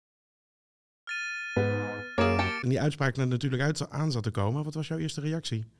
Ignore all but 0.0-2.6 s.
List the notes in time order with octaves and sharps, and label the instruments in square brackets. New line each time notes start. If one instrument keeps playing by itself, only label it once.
[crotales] F6 A6 D#7
[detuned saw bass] G#2 [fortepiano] B3
[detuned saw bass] F#2 [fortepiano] A#3 [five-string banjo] G#4 C#5 [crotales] D6 D7 E7
[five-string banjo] G4 G5 A5 [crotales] A6 C#7